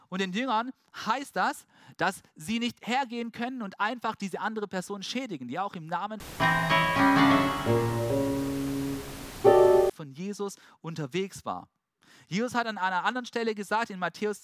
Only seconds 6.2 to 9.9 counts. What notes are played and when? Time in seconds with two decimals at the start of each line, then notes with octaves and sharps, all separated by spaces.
6.40 E3 C4 A#5
6.70 E4 C#5 D#5
6.96 G3 G#3 C#4
7.15 C#3 G#3 C#4 D4 F5 F#5
7.30 F#3 E5
7.66 A#2
8.10 C#3
9.44 F#4 G4 A4 D5 D#5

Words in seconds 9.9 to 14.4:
von Jesus unterwegs war. Jesus hat an einer anderen Stelle gesagt, in Matthäus